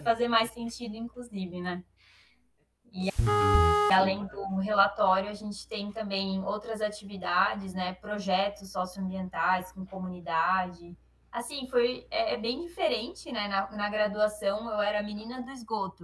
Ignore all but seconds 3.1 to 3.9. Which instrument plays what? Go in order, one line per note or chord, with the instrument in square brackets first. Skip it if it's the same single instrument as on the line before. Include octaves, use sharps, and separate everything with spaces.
[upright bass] A#2
[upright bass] G#2 [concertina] G#4
[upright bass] G2
E2